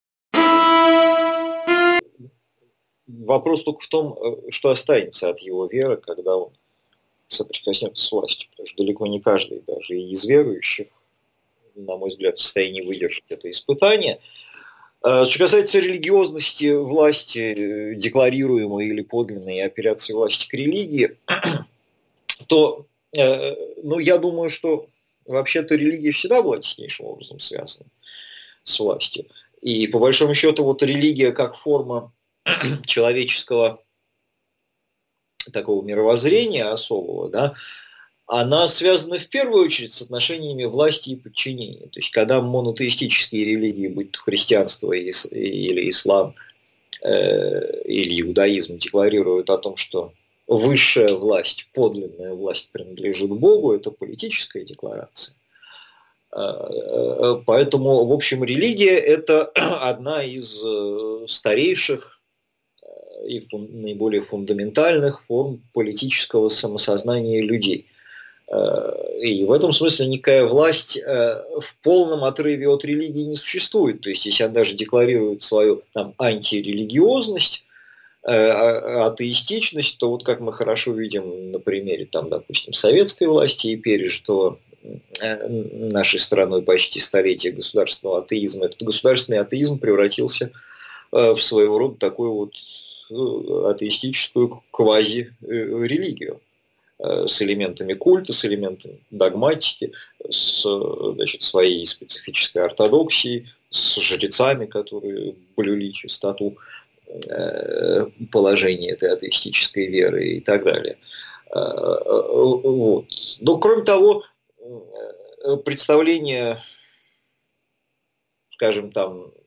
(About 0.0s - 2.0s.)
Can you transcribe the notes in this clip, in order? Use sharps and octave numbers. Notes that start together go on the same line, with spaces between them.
E4
F4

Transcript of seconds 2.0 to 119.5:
Вопрос только в том, э, что останется от его веры, когда он соприкоснется с властью. Потому что далеко не каждый, даже и из верующих, на мой взгляд, в состоянии выдержать это испытание. Э, что касается религиозности власти, декларируемой или подлинной, операции власти к религии, то, ну, я думаю, что вообще-то религия всегда была теснейшим образом связана с властью. И по большому счету вот религия как форма человеческого такого мировоззрения особого, да, она связана в первую очередь с отношениями власти и подчинения. То есть, когда монотеистические религии, будь то христианство или ислам, э, или иудаизм, декларируют о том, что высшая власть, подлинная власть принадлежит Богу, это политическая декларация. Э, э, поэтому, в общем, религия– это одна из э, старейших и наиболее фундаментальных форм политического самосознания людей. И в этом смысле никакая власть в полном отрыве от религии не существует. То есть, если она даже декларирует свою там, антирелигиозность, а, атеистичность, то вот как мы хорошо видим на примере, там, допустим, советской власти и пережитого нашей страной почти столетие государственного атеизма. Этот государственный атеизм превратился э, в своего рода такую вот э, атеистическую квази-религию с элементами культа, с элементами догматики, с значит, своей специфической ортодоксией, с жрецами, которые блюли чистоту положения этой атеистической веры и так далее. Вот. Но кроме того, Э, представление, скажем, там,